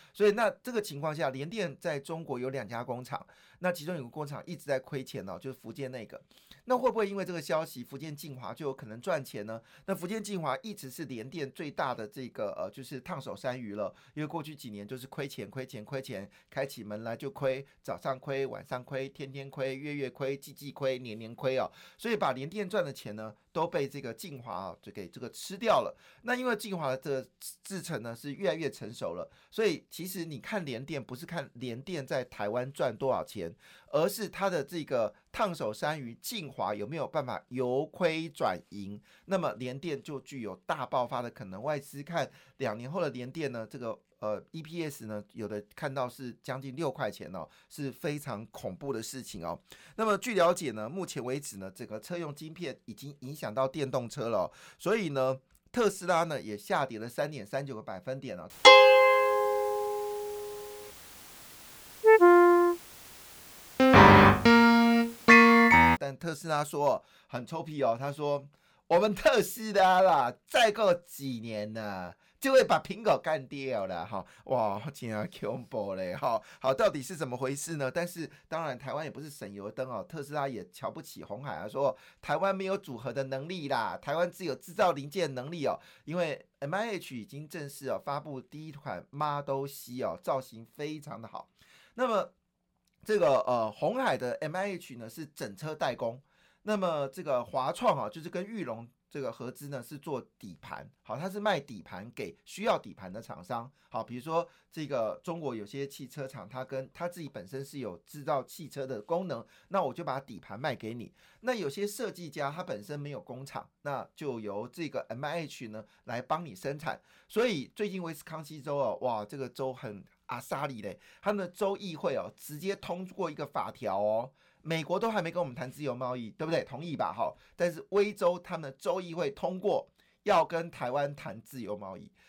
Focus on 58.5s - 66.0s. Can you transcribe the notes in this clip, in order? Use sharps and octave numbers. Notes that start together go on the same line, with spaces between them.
G#4 C5
A4
F4
C4
G1 D2 G#2 G3 A#5 B5
A#3 A#4
A#3 C#6 A6 B6 C7 D#7
E2 A#5 C#7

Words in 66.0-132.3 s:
但特斯拉说很臭屁哦，他说。我们特斯拉啦，再过几年呢，就会把苹果干掉了哈！哇，真啊恐怖嘞哈！好，到底是怎么回事呢？但是当然，台湾也不是省油灯哦，特斯拉也瞧不起红海啊，说台湾没有组合的能力啦，台湾只有制造零件能力哦。因为 M I H 已经正式哦发布第一款 Model C 哦，造型非常的好。那么 这个呃红海的 M I H 呢是整车代工。那么这个华创啊，就是跟玉龙这个合资呢，是做底盘，好，它是卖底盘给需要底盘的厂商，好，比如说这个中国有些汽车厂，它跟它自己本身是有制造汽车的功能，那我就把底盘卖给你。那有些设计家他本身没有工厂，那就由这个 M I H 呢来帮你生产。所以最近威斯康西州啊，哇，这个州很。阿萨里嘞，他们的州议会哦，直接通过一个法条哦，美国都还没跟我们谈自由贸易，对不对？同意吧？哈，但是威州他们的州议会通过要跟台湾谈自由贸易，